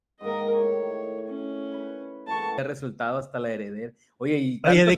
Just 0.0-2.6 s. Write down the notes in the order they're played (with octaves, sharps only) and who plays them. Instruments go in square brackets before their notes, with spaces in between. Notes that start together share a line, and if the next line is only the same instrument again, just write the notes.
[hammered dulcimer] G#2 D#3 A#3 [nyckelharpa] A#4 D#5
[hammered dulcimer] A2 D#3 D6 [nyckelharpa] C#5
[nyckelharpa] C#4
[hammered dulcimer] B4 G#5 B5
[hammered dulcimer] A2 E3 F#4 [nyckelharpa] A5 C#6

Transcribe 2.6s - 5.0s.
ha resultado hasta la heredera. Oye, ¿y ¿de